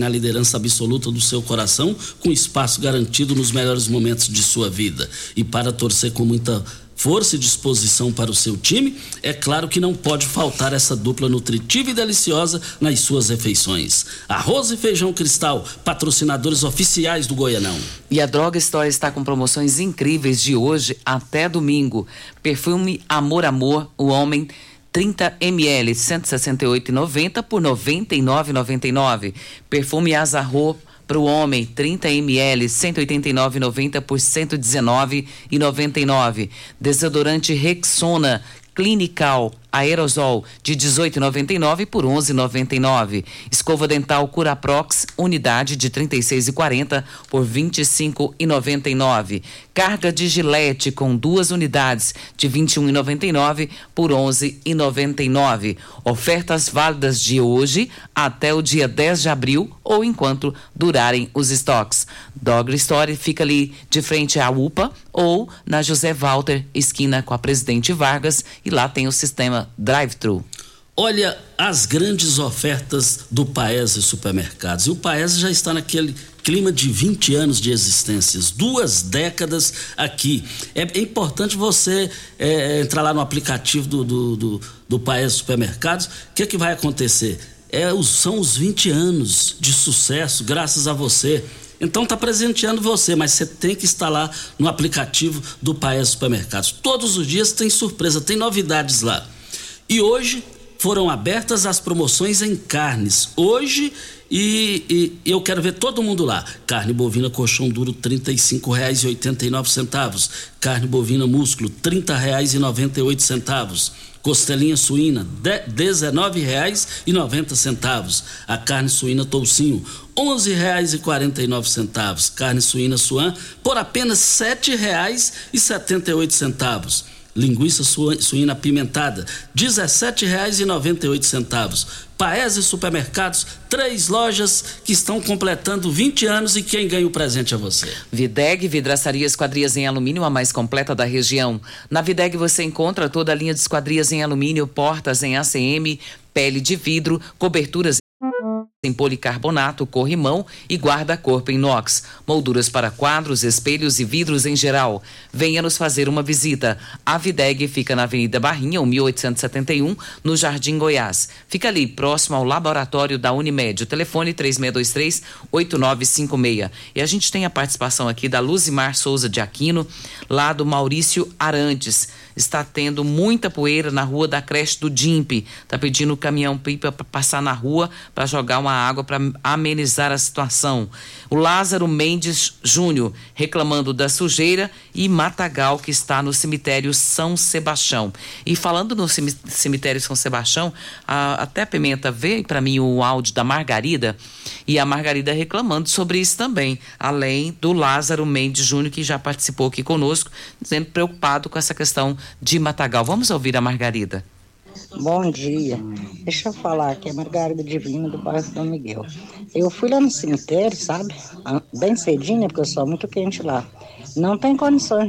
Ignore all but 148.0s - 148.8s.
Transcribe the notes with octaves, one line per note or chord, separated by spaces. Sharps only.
C4
B4
A3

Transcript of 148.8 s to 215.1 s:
em policarbonato, corrimão e guarda-corpo inox, molduras para quadros, espelhos e vidros em geral. Venha nos fazer uma visita. A Videg fica na Avenida Barrinha, 1871, no Jardim Goiás. Fica ali, próximo ao laboratório da Unimed. O telefone 3623-8956. E a gente tem a participação aqui da Luzimar Souza de Aquino, lá do Maurício Arantes está tendo muita poeira na rua da creche do Dimpe. Está pedindo o caminhão pipa para passar na rua para jogar uma água para amenizar a situação. O Lázaro Mendes Júnior reclamando da sujeira e Matagal que está no cemitério São Sebastião. E falando no cemitério São Sebastião, a, até a Pimenta veio para mim o áudio da Margarida e a Margarida reclamando sobre isso também, além do Lázaro Mendes Júnior que já participou aqui conosco, dizendo preocupado com essa questão de Matagal. Vamos ouvir a Margarida. Bom dia. Deixa eu falar aqui, é Margarida Divina do bairro São Miguel. Eu fui lá no cemitério, sabe? Ah, bem cedinho, né? Porque eu sou muito quente lá. Não tem condições